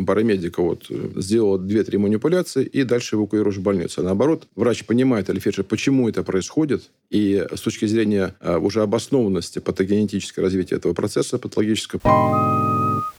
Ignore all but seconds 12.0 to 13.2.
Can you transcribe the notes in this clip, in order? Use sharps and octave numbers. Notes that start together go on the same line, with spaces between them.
G#2 B2 D3 D#5 G5 B5 C6
D#6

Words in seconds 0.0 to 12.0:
парамедика, вот, сделал 2-3 манипуляции и дальше эвакуируешь в больницу. А наоборот, врач понимает, или фельдшер, почему это происходит, и с точки зрения а, уже обоснованности патогенетического развития этого процесса патологического